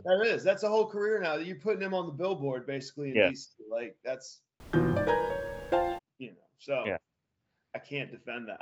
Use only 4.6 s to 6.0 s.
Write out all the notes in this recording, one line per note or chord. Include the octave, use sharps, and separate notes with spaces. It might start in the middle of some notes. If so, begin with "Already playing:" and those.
D#2 B2 E3 F3 F4 G6
G#2 D5
A#4 B4 G#5 A#5 G6 G#6
C#5
F4 C5 F5 G5 A5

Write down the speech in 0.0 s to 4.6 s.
That is. That's a whole career now. That You're putting him on the billboard basically in Yeah. DC. Like that's